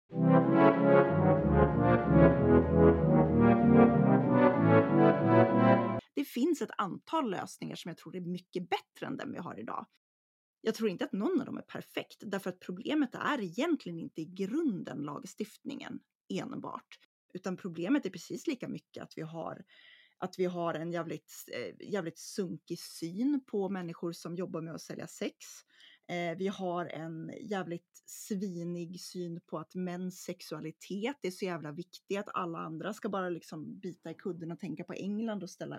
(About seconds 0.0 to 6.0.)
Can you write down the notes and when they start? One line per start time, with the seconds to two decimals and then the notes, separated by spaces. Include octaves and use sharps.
0.12 C3 E3 G3 C4
0.43 C#3 F#3 A3 C#4 E4
0.75 C#3 F3 G#3 C#4
1.06 G2 D#3 F#3
1.38 D2 C#3 F3 G#3
1.69 A#2 F3 A#3 D4
2.01 D2 C3 E3 G#3 C#4
2.32 E2 B2 G#3
2.64 E2 C#3 E3 G#3
2.95 D#2 D#3 F#3
3.27 A#2 G3 A#3
3.58 F2 D3 G3 A#3
3.90 C3 D#3 G3
4.22 B2 F#3 B3 D4
4.53 A2 E3 A3 C#4
4.84 D3 G3 B3 E4
5.16 A#2 F#3 B3 E4
5.48 A#2 G3 C4 E4